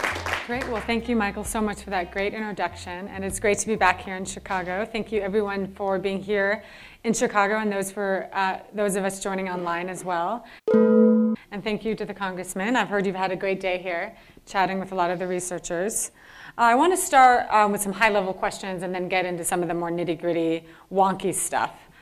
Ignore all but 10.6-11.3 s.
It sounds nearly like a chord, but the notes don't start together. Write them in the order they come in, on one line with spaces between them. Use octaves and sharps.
A4 B4 A3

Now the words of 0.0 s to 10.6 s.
Great. Well, thank you, Michael, so much for that great introduction. And it's great to be back here in Chicago. Thank you, everyone, for being here in Chicago and those, for, uh, those of us joining online as well.